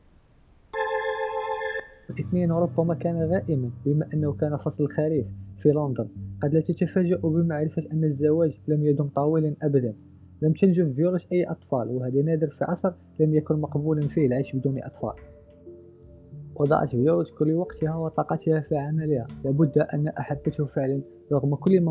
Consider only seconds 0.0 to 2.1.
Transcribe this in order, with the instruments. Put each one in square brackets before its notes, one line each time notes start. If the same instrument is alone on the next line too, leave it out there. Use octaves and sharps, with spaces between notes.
[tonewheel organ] A4 C5 G#5 A5